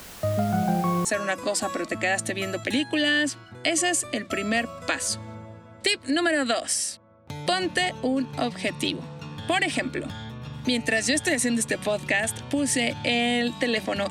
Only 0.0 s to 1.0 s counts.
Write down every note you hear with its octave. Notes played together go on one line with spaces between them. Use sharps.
G#2 D#5
G#3 F5
F3 F#5
F3 G5
F3 C#6